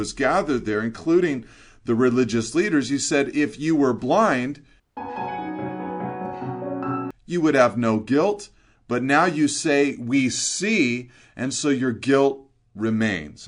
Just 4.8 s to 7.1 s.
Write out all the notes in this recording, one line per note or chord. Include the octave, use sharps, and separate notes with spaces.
B3 G#5
F#3 G#5
F#5
D#4
F#3
B3
F#3
F#3
B2
C#4
B2 E6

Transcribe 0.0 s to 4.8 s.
was gathered there including the religious leaders he said if you were blind